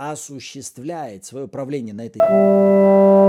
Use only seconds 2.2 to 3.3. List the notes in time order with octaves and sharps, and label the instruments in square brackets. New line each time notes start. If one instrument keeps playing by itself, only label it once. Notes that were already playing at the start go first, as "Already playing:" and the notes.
Already playing: [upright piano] E5
[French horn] G3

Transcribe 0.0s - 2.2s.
осуществляет свое правление на этой